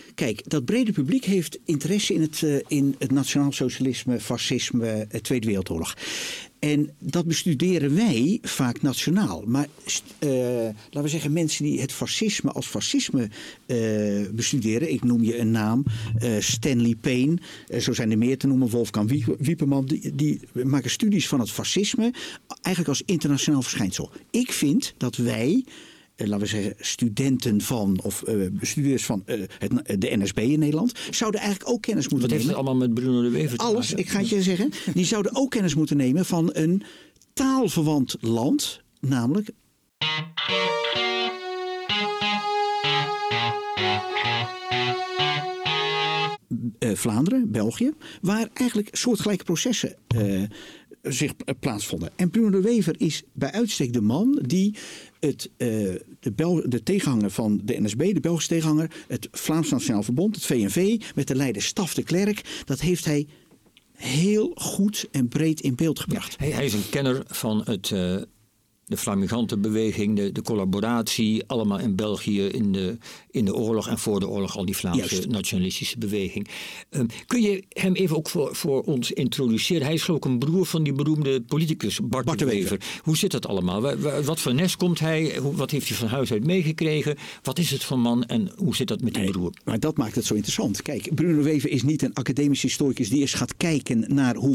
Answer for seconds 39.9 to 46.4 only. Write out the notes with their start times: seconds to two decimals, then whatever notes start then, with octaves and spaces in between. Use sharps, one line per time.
40.02 D#3
40.49 F#3 A#4 D5
40.96 A#3 F#4
41.90 G#3 G#4
42.22 G#3
42.84 D3
43.31 A#2
43.78 G#2 F#4
44.09 G#4
44.25 A#2
44.41 F#4
44.72 B2
45.20 D3
45.66 D#3 G#4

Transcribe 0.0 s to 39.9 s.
Kijk, dat brede publiek heeft interesse in het, eh, in het nationaal socialisme, fascisme, Tweede Wereldoorlog. En dat bestuderen wij vaak nationaal. Maar eh, laten we zeggen, mensen die het fascisme als fascisme eh, bestuderen. Ik noem je een naam, eh, Stanley Payne. zo zijn er meer te noemen, Wolfgang Wie- Wieperman. Die, die maken studies van het fascisme eigenlijk als internationaal verschijnsel. Ik vind dat wij laten we zeggen, studenten van of eh bestuurders van eh, het, de NSB in Nederland, zouden eigenlijk ook kennis moeten Wat heeft het nemen. allemaal met Bruno de Wever te Alles, maken? ik ga het je zeggen. Die zouden ook kennis moeten nemen van een taalverwant land, namelijk